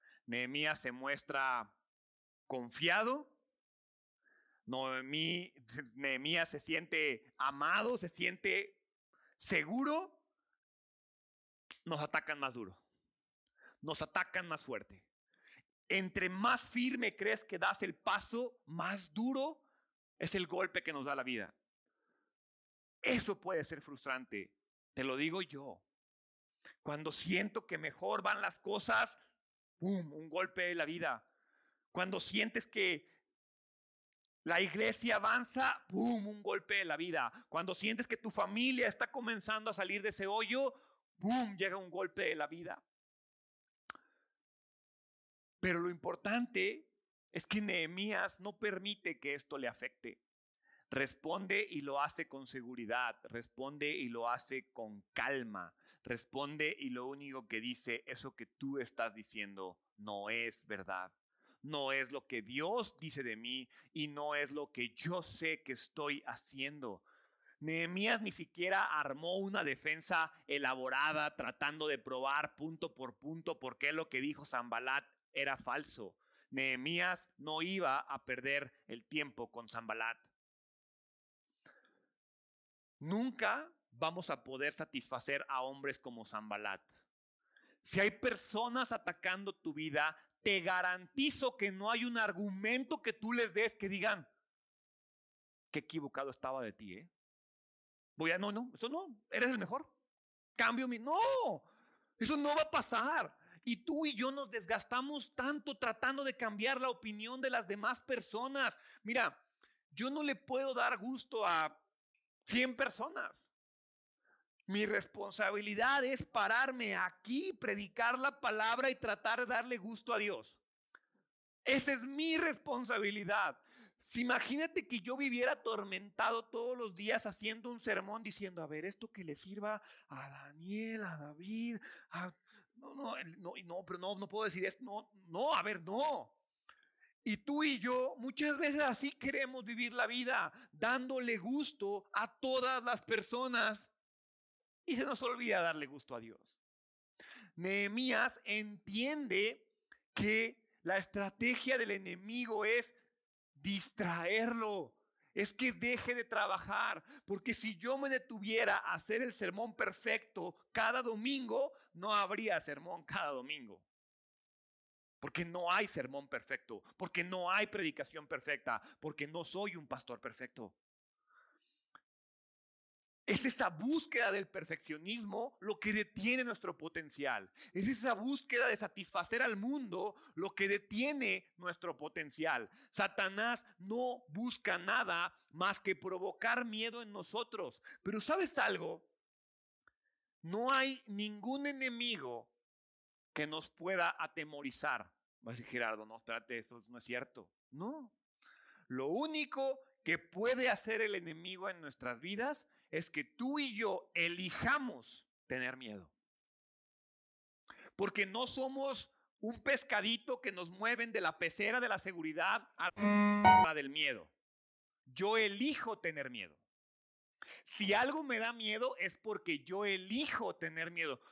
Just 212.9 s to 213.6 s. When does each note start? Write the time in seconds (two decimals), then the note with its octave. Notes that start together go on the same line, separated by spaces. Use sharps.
212.98 G#3
213.45 F#5 A#5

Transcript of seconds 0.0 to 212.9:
Nehemías se muestra confiado, Nehemías se siente amado, se siente seguro, nos atacan más duro nos atacan más fuerte. Entre más firme crees que das el paso, más duro es el golpe que nos da la vida. Eso puede ser frustrante, te lo digo yo. Cuando siento que mejor van las cosas, ¡pum! Un golpe de la vida. Cuando sientes que la iglesia avanza, ¡pum! Un golpe de la vida. Cuando sientes que tu familia está comenzando a salir de ese hoyo, ¡pum! Llega un golpe de la vida. Pero lo importante es que Nehemías no permite que esto le afecte. Responde y lo hace con seguridad, responde y lo hace con calma, responde y lo único que dice, eso que tú estás diciendo no es verdad, no es lo que Dios dice de mí y no es lo que yo sé que estoy haciendo. Nehemías ni siquiera armó una defensa elaborada tratando de probar punto por punto por qué lo que dijo Zambalat era falso. Nehemías no iba a perder el tiempo con Zambalat. Nunca vamos a poder satisfacer a hombres como Zambalat. Si hay personas atacando tu vida, te garantizo que no hay un argumento que tú les des que digan, qué equivocado estaba de ti, ¿eh? Voy a, no, no, eso no, eres el mejor. Cambio mi, no, eso no va a pasar. Y tú y yo nos desgastamos tanto tratando de cambiar la opinión de las demás personas. Mira, yo no le puedo dar gusto a 100 personas. Mi responsabilidad es pararme aquí, predicar la palabra y tratar de darle gusto a Dios. Esa es mi responsabilidad. Si imagínate que yo viviera atormentado todos los días haciendo un sermón diciendo, a ver, esto que le sirva a Daniel, a David, no, no, no, no, pero no, no puedo decir esto, no, no, a ver, no. Y tú y yo muchas veces así queremos vivir la vida, dándole gusto a todas las personas y se nos olvida darle gusto a Dios. Nehemías entiende que la estrategia del enemigo es distraerlo, es que deje de trabajar, porque si yo me detuviera a hacer el sermón perfecto cada domingo, no habría sermón cada domingo. Porque no hay sermón perfecto, porque no hay predicación perfecta, porque no soy un pastor perfecto. Es esa búsqueda del perfeccionismo lo que detiene nuestro potencial. Es esa búsqueda de satisfacer al mundo lo que detiene nuestro potencial. Satanás no busca nada más que provocar miedo en nosotros. Pero ¿sabes algo? No hay ningún enemigo que nos pueda atemorizar. Va a decir Gerardo, no, espérate, eso no es cierto. No. Lo único que puede hacer el enemigo en nuestras vidas es que tú y yo elijamos tener miedo. Porque no somos un pescadito que nos mueven de la pecera de la seguridad a